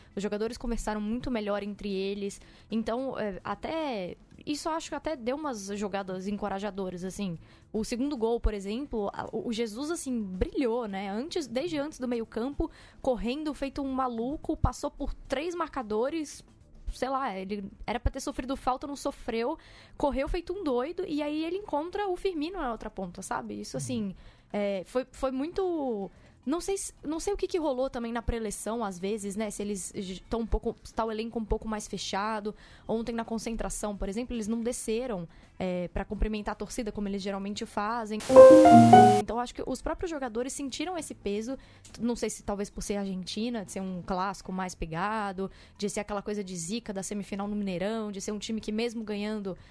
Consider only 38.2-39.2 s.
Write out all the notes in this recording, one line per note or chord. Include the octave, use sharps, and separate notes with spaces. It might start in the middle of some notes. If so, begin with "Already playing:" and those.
C4
C5
D#4
F5
A#2
G#3 F#5